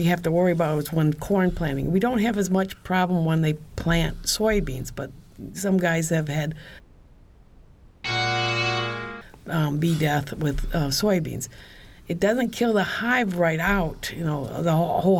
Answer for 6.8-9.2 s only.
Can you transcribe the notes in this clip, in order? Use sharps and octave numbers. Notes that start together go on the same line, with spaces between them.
A#2 G#3 A#3 F#4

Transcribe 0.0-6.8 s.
have to worry about is when corn planting. We don't have as much problem when they plant soybeans, but some guys have had